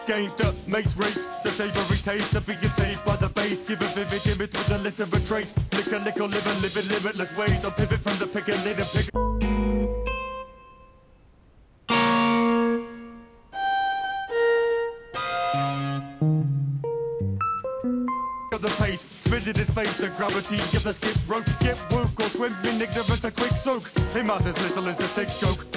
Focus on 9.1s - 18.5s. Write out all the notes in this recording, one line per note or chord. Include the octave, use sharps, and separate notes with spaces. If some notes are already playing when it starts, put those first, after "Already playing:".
G#1 A3 B4
G#3 A#3 F#4
C5
A#3 A#4 C#5
G5
A#4
C5 F5 B5 D#6
C#3
D#3
C#3
A#4
G2
E6
C5
B3
C6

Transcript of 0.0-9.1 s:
Game the maze race. The savory taste of being saved by the base. Give a vivid image with a literal trace. Lick a lick or live and live limitless ways. Or pivot from the pick and pick